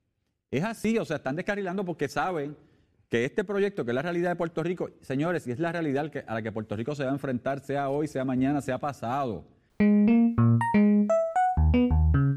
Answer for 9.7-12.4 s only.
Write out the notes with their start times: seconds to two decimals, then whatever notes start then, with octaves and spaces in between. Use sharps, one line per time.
9.80 G#3
10.08 A#3
10.38 A#2
10.61 A#5
10.74 G#3
11.10 E5
11.36 F#5
11.57 D#2
11.74 B3
11.91 D#2
12.14 C#3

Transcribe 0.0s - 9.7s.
Es así, o sea, están descarrilando porque saben que este proyecto, que es la realidad de Puerto Rico, señores, y es la realidad a la que Puerto Rico se va a enfrentar, sea hoy, sea mañana, sea pasado.